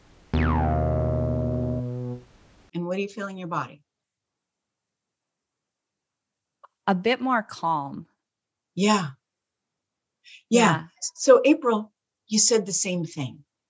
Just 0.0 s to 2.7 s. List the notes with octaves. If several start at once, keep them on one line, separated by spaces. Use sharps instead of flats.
D#2 B2